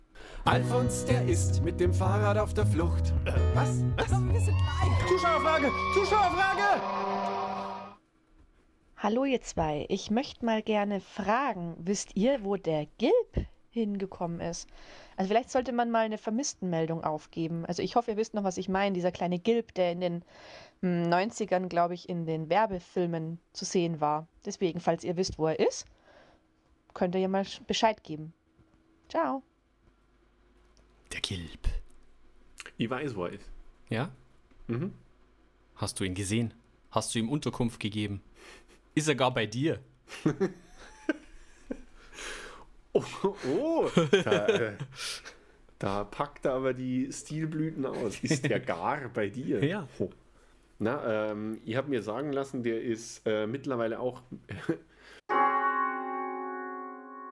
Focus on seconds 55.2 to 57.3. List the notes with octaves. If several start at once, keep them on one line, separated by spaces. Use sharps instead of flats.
C4 C#4 F#4 G#4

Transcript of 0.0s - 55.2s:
Alfons, der ist mit dem Fahrrad auf der Flucht. Äh, was? Was? Wir sind live. Zuschauerfrage! Zuschauerfrage! Hallo ihr zwei, ich möchte mal gerne fragen, wisst ihr, wo der Gilb hingekommen ist? Also vielleicht sollte man mal eine Vermisstenmeldung aufgeben. Also ich hoffe, ihr wisst noch, was ich meine. Dieser kleine Gilb, der in den hm, 90ern, glaube ich, in den Werbefilmen zu sehen war. Deswegen, falls ihr wisst, wo er ist, könnt ihr ja mal Bescheid geben. Ciao. Der Gilb. Ich weiß, wo er ist. Ja? Mhm. Hast du ihn gesehen? Hast du ihm Unterkunft gegeben? Ist er gar bei dir? Oh, oh da, äh, da packt er aber die Stilblüten aus. Ist der gar bei dir? Ja. Oh. Na, ähm, ich habe mir sagen lassen, der ist äh, mittlerweile auch